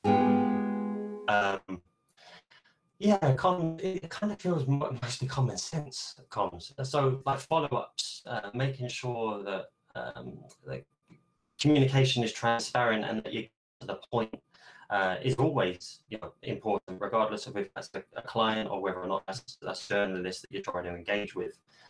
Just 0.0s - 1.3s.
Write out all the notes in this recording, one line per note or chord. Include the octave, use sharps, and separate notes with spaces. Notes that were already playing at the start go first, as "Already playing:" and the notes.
G#3 B3 F4 G4 G#4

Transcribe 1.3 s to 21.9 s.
Um, yeah, it kind of feels mostly common sense comms. So, like follow ups, uh, making sure that um, the communication is transparent and that you get to the point uh, is always you know, important, regardless of if that's a, a, client or whether or not that's, that's a journalist that you're trying to engage with.